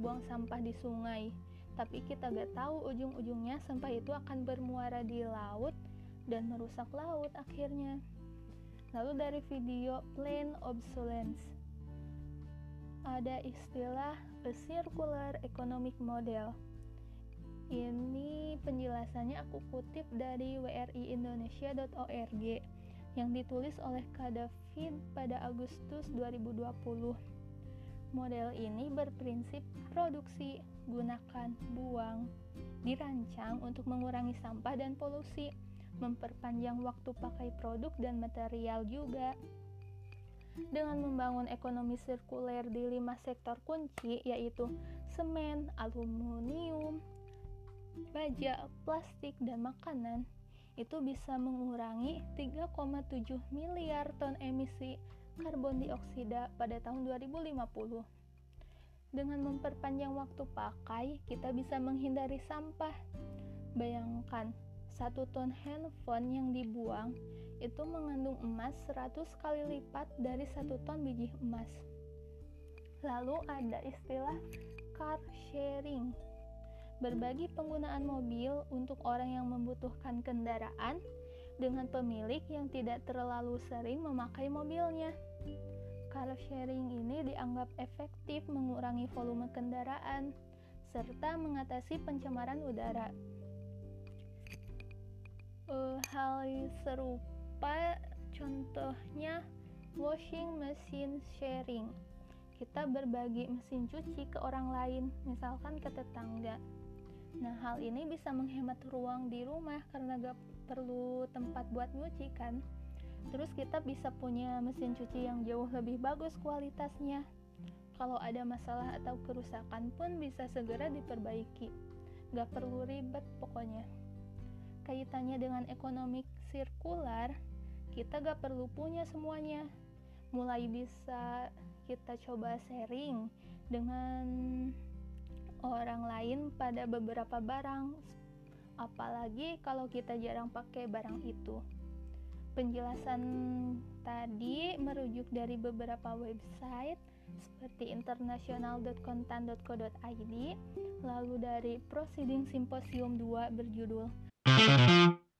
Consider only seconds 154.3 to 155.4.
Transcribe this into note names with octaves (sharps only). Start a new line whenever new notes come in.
C3
A3
C#3
B2
F3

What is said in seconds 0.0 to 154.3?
buang sampah di sungai, tapi kita gak tahu ujung-ujungnya sampah itu akan bermuara di laut dan merusak laut akhirnya. Lalu dari video Plain Obsolescence ada istilah a circular economic model ini penjelasannya aku kutip dari wriindonesia.org yang ditulis oleh Kak David pada Agustus 2020. Model ini berprinsip produksi, gunakan, buang, dirancang untuk mengurangi sampah dan polusi, memperpanjang waktu pakai produk dan material juga. Dengan membangun ekonomi sirkuler di lima sektor kunci, yaitu semen, aluminium, baja, plastik, dan makanan itu bisa mengurangi 3,7 miliar ton emisi karbon dioksida pada tahun 2050. Dengan memperpanjang waktu pakai, kita bisa menghindari sampah. Bayangkan, satu ton handphone yang dibuang itu mengandung emas 100 kali lipat dari satu ton biji emas. Lalu ada istilah car sharing berbagi penggunaan mobil untuk orang yang membutuhkan kendaraan dengan pemilik yang tidak terlalu sering memakai mobilnya. Car sharing ini dianggap efektif mengurangi volume kendaraan serta mengatasi pencemaran udara. Uh, hal serupa contohnya washing machine sharing. Kita berbagi mesin cuci ke orang lain, misalkan ke tetangga. Nah, hal ini bisa menghemat ruang di rumah karena gak perlu tempat buat nyuci kan. Terus kita bisa punya mesin cuci yang jauh lebih bagus kualitasnya. Kalau ada masalah atau kerusakan pun bisa segera diperbaiki. Gak perlu ribet pokoknya. Kaitannya dengan ekonomi sirkular, kita gak perlu punya semuanya. Mulai bisa kita coba sharing dengan orang lain pada beberapa barang, apalagi kalau kita jarang pakai barang itu. Penjelasan tadi merujuk dari beberapa website seperti international.kontan.co.id, lalu dari Proceeding Symposium 2 berjudul